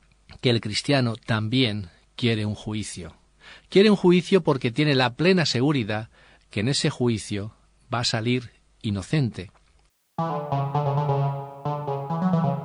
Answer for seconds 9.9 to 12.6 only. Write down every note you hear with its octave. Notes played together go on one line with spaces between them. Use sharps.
E3
D3
C#3
D3
C#3
D3
C#3
D3
C#3
E3
F#3
E3
C#3